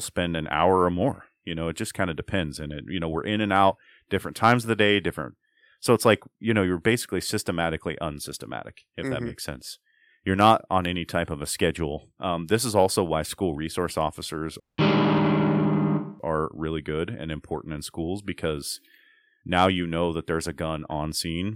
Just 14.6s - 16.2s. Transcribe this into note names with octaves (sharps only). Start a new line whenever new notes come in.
D#3 G3 G#3 D4